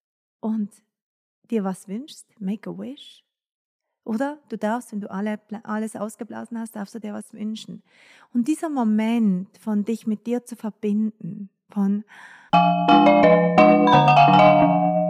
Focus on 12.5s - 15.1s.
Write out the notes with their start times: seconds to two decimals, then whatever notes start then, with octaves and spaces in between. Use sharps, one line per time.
12.53 F3 F5 G#5
12.88 G#3 D4 F5 G#5
13.06 D5 F5
13.23 F3 B4 D#5
13.58 G#3 D4 D#5 F#5
13.87 B5
13.92 D3 F#5 A#5
14.08 F#5
14.16 F5 G#5
14.28 F#3 D4
14.33 G#5
14.39 D#5 F#5
14.62 F3